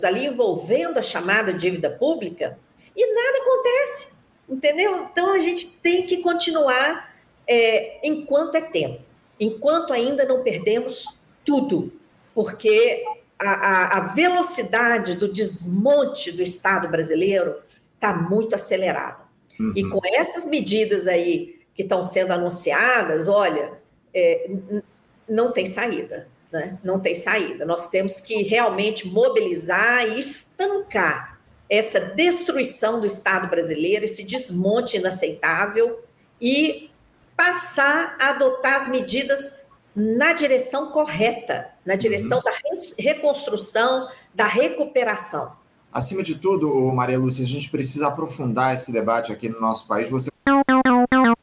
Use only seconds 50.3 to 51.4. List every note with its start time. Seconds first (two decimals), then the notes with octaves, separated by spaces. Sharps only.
50.47 C#4
50.69 C4
50.85 C4
50.90 B3
51.12 C4
51.24 A#3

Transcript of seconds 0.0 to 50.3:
ali envolvendo a chamada dívida pública e nada acontece, entendeu? Então a gente tem que continuar é, enquanto é tempo, enquanto ainda não perdemos tudo, porque a, a, velocidade do desmonte do Estado brasileiro está muito acelerada. Uhum. E com essas medidas aí que estão sendo anunciadas, olha, é, não tem saída. Né? Não tem saída. Nós temos que realmente mobilizar e estancar essa destruição do Estado brasileiro, esse desmonte inaceitável e passar a adotar as medidas na direção correta, na direção uhum. da reconstrução, da recuperação. Acima de tudo, Maria Lúcia, a gente precisa aprofundar esse debate aqui no nosso país. Você